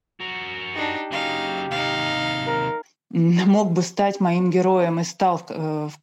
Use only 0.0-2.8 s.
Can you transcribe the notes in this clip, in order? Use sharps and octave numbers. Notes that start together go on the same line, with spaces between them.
F#4 A#4
D4 D#4 G4
C#3 F#3 D#4 F5
D#2 C3 D#4 F5
A#4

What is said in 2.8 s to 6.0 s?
мог бы стать моим героем и стал, э,